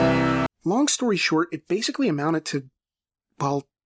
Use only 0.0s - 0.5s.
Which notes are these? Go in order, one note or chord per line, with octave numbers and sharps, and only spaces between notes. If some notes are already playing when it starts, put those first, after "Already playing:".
Already playing: C2 C3 E3 E5